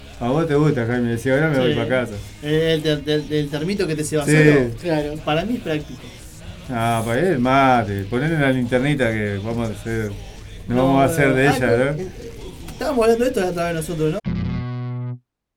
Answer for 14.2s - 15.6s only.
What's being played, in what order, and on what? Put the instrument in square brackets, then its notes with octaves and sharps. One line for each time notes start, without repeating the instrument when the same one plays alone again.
[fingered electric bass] F#1 F2 F3 G#3 [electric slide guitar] B2
[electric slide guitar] A#2
B2